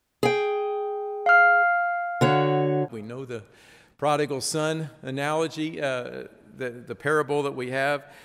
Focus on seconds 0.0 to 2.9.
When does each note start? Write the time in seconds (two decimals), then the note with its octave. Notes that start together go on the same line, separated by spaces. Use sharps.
0.23 G#4 G5
1.26 F5 F6
2.21 D3 F#4 C#5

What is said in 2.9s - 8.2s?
We know the prodigal son analogy, uh, the, the parable that we have